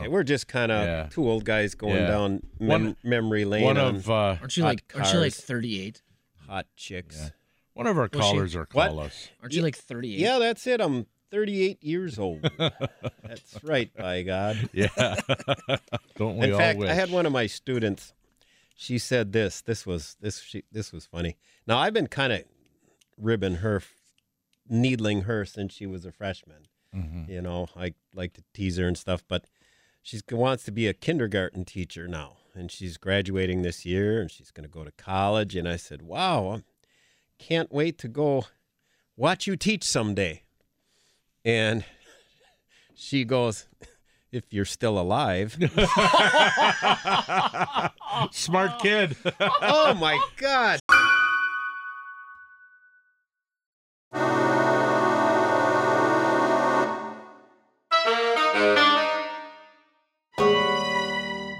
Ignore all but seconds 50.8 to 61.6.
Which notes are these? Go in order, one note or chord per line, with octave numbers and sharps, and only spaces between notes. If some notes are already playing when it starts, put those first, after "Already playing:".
C#6 D#6 F#6 D7
A2 C3 A3 D4 D#4 F#4
E5
A#3
D#4
G#2
D4
D#4
D#2 G#2 G3 G#4 B4 C#5 F#5 B5